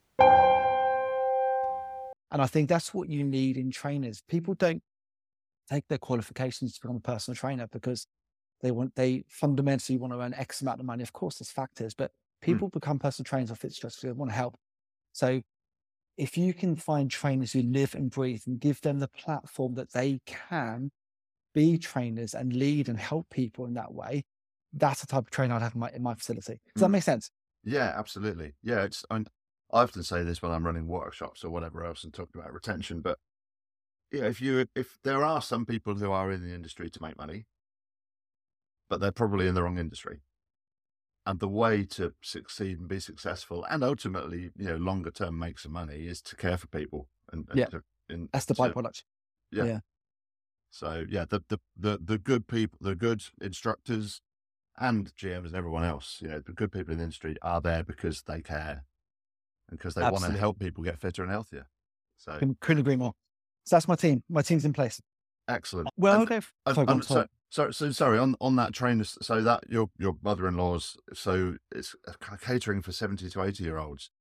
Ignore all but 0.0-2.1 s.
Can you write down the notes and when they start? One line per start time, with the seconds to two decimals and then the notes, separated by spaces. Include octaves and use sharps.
0.19 C5 G5